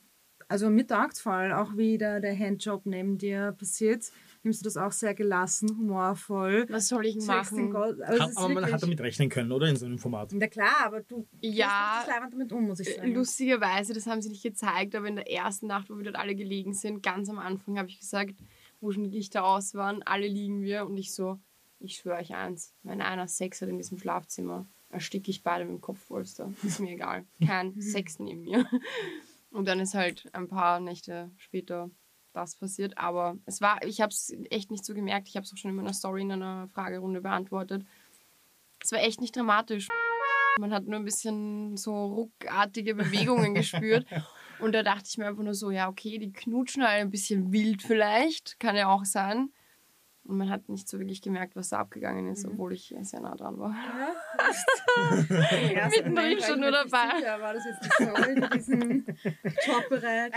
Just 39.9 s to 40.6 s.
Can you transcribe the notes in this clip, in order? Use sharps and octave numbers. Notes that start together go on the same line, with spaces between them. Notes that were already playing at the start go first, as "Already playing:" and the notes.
Already playing: A#4
C#5